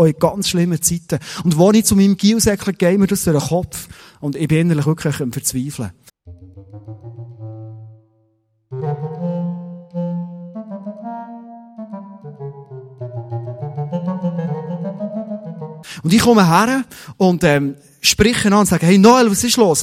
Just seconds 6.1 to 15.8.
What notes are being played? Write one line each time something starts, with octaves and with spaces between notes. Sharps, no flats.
F2
F#2
G2
G#2
A2
A#2
A#2
A2
C3
D#3
D3
D#3
F3
F3
A3
G3
G#3
A#3
A3
G3
D3
C#3
C3
B2
A#2
A#2
B2
D3
D3
F3
F#3
F3
E3
D3
D#3
F3
G3
G#3
A3
G#3
E3
D#3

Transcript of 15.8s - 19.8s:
Und ich komme her und ähm, spreche an und sage, hey Noel, was ist los?